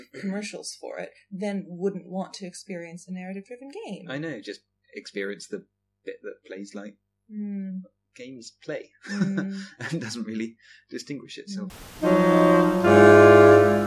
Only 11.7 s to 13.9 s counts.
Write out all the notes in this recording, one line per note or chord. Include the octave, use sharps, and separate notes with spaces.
F3 F#3 D#4
G#2 E4 F4 D5